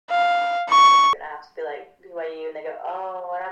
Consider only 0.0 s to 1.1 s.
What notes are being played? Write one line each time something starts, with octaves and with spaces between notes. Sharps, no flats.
F5
C#6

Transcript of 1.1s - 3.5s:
And I have to be like, BYU. And they go, oh. And I'm